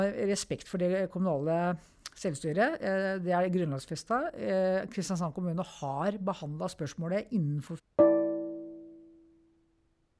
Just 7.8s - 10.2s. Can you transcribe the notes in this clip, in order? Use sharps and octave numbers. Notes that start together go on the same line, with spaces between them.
E4 D5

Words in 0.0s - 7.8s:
ha respekt for det kommunale selvstyret. Eh, det er grunnlovfesta. Eh, Kristiansand kommune har behandla spørsmålet innenfor